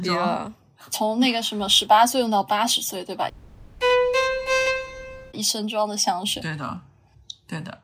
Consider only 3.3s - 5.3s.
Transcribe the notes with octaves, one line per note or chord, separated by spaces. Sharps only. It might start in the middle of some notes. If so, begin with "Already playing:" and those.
B4
C5
C5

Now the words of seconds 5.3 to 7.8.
一身装的香水。对的，对的。